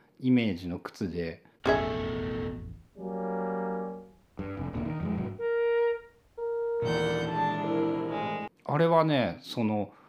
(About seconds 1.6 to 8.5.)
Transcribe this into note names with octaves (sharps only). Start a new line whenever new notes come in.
E1 A1 F2 B2 A3 C#4 G#4 E5
F#3 G3 A#3 C#4
G2
F1
D#1 A#2 D3
D#3
F2 F#3 G#3
F1 G#2 F#3
A#4
A#4
D#2 A#2 D#3 E3 D4 D5 F#5 G6
G#3 D4 A5
C2 E4 A#4
A2 G#3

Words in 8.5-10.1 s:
あれはねその、